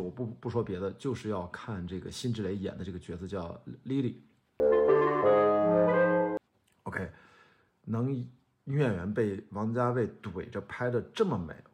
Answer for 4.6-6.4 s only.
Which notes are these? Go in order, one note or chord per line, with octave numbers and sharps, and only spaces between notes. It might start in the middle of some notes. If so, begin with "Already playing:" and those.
Already playing: D2
F4
D3 G4
F4
F#4
G#2 G#4
F3
B4
G#2 C5